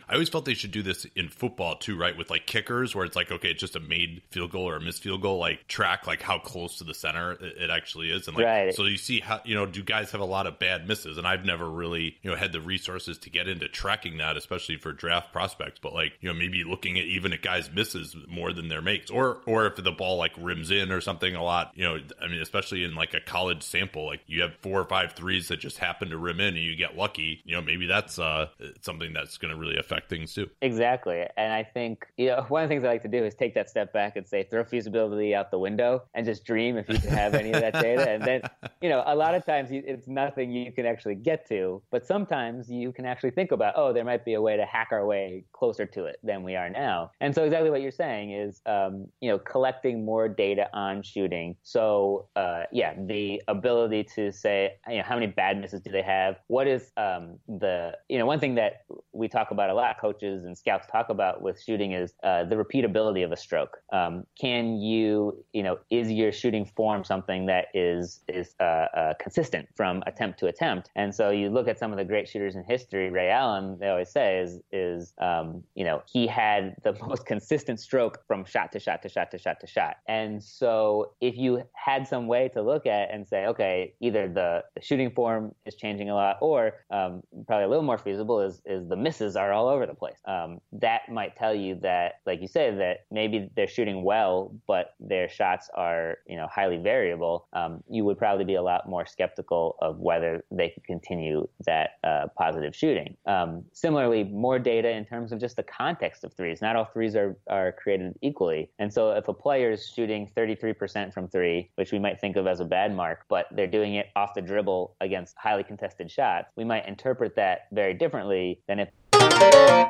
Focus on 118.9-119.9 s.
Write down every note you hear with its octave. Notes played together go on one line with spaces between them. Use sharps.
G#4
D#3 G4
F4
G3 A#3
D3 C#4
F3 A#3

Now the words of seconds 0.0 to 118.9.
I always felt they should do this in football too, right? With like kickers, where it's like, okay, it's just a made field goal or a missed field goal, like track like how close to the center it actually is, and like right. so you see how you know do guys have a lot of bad misses, and I've never really you know had the resources to get into tracking that, especially for draft prospects. But like you know maybe looking at even at guys misses more than their makes, or or if the ball like rims in or something a lot, you know, I mean, especially in like a college sample, like you have four or five threes that just happen to rim in, and you get lucky, you know maybe that's uh, something that's going to really affect things too. Exactly, and I think you know one of the things I like to do is take that step back and say throw feasibility out the window and just dream if you can have any of that data, and then you know a lot of times it's nothing you can actually get to, but sometimes you can actually think about oh there might be a way to hack our way closer to it than we are now, and so exactly what you're saying is um, you know collecting more data on shooting. So uh, yeah, the ability to say you know how many bad misses do they have, what is um, the you know one thing that we talk about a lot, coaches and scouts talk about with shooting is uh, the repeatability of a stroke. Um, can you you know is your shooting form something that is is uh, uh, consistent from attempt to attempt? And so you look at some of the great shooters in history. Ray Allen, they always say is is um, you know he had the most consistent stroke from shot to shot to shot to shot to shot. And so if you had some way to look at and say, okay, either the, the shooting form is changing a lot, or um, probably a little more feasible is is the misses are all over the place. Um, that might tell you that, like you say, that maybe they're shooting well, but their shots are you know highly variable, um, you would probably be a lot more skeptical of whether they could continue that uh, positive shooting. Um, similarly, more data in terms of just the context of threes. Not all threes are are created equally, and so if a player is shooting 33% from three, which we might think of as a bad mark, but they're doing it off the dribble against highly contested shots, we might interpret that very differently than if